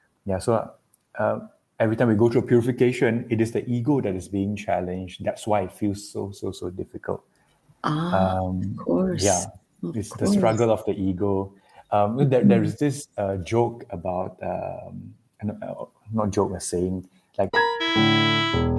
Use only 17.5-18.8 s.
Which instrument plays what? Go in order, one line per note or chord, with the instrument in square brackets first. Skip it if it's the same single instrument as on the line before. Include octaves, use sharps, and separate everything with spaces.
[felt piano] A#4 A#5 G#6 [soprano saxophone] B5
[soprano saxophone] E4
[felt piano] A2 D3
E1